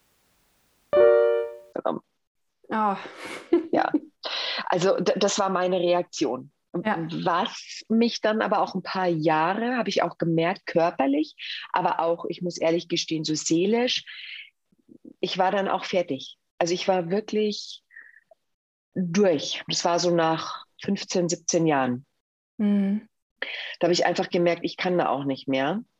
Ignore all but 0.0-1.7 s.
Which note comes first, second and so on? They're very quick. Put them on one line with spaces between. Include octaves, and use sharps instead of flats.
D5 F#4 A#4